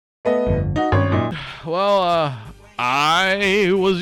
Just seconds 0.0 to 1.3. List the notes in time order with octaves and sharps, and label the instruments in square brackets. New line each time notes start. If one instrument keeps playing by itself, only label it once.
[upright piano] A3 B3 D#5
[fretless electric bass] G1 F2 D3
[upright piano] D#4 F#4
[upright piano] G#1 C#5 [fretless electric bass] G2 C#4
[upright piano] F#2 A#2 D#4